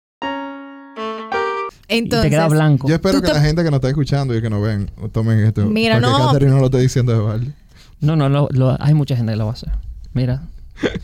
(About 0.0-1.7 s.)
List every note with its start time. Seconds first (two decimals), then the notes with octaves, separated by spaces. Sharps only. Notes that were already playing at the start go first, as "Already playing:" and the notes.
0.22 C#4 A#5
0.96 A3
1.32 G4 A#4 G5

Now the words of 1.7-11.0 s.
Entonces, y te queda blanco. Yo espero que te- la gente que nos está escuchando y que nos ven tomen esto. Mira, no. Catherine no lo está diciendo de balde. No, no, lo- lo- hay mucha gente que lo va a hacer. Mira.